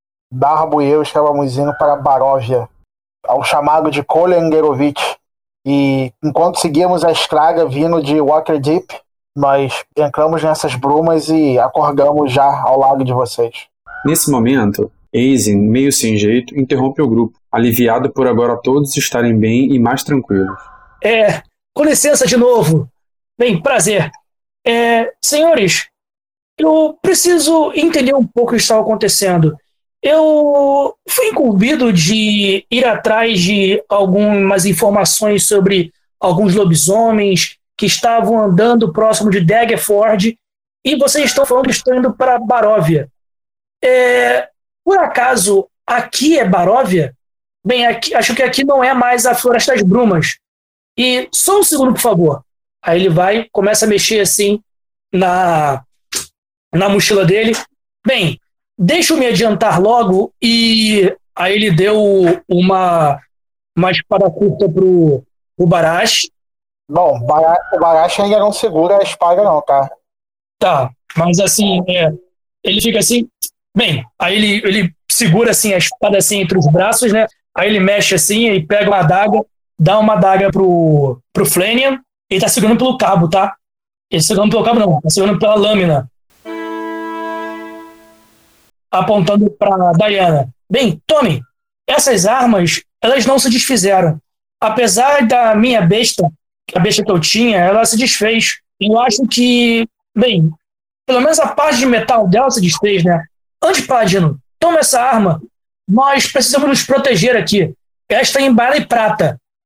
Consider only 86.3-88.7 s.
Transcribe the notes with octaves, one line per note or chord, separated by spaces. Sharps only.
A3 E4